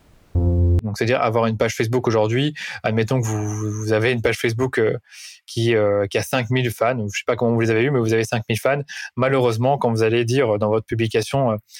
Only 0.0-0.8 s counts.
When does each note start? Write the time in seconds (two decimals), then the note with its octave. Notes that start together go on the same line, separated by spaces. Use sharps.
0.35 F2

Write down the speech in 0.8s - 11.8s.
Donc, c'est-à-dire avoir une page Facebook aujourd'hui. Admettons que vous, avez une page Facebook euh, qui, euh, qui a 5000 fans. Je sais pas comment vous les avez eu, mais vous avez 5000 fans. Malheureusement, quand vous allez dire dans votre publication euh,